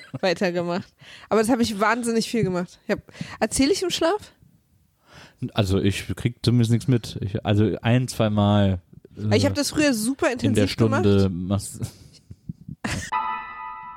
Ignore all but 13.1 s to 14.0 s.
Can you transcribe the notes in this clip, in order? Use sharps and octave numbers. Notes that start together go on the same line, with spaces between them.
A5 B5 D#6 E6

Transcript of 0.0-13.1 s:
weitergemacht. Aber das habe ich wahnsinnig viel gemacht. Erzähle ich im Schlaf? Also ich krieg zumindest nichts mit. Ich, also ein, zwei Mal äh, Ich habe das früher super in der intensiv Stunde gemacht.